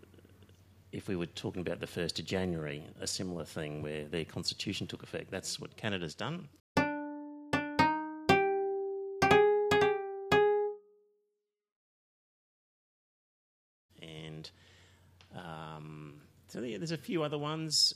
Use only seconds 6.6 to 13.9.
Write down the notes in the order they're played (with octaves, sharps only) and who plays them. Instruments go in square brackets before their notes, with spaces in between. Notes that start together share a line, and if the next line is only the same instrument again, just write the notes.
[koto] D4
D4
D#4
G4
G4
G#4
G#4
G4
G#4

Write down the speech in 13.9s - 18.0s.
And um, so yeah, there's a few other ones.